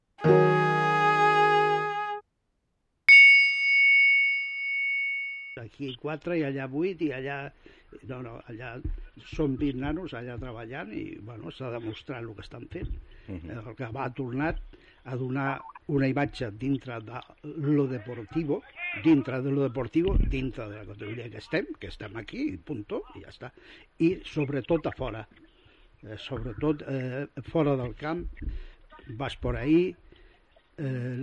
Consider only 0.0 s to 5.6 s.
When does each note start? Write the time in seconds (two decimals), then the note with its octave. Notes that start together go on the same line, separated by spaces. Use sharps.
0.24 D#3 F#3 G#4
3.09 C#7 F7